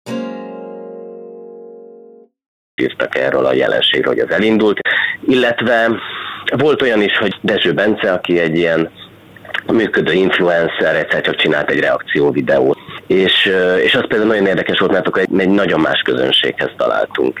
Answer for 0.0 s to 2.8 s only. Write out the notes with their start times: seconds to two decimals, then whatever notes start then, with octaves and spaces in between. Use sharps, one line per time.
0.06 F#3 G#3 A#3 C#4 A#4 C5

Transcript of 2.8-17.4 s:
írtak erről a jelenségről, hogy az elindult, illetve volt olyan is, hogy Dezső Bence, aki egy ilyen működő influencer, egyszer csak csinált egy reakció videót. És, és az például nagyon érdekes volt, mert akkor egy, egy nagyon más közönséghez találtunk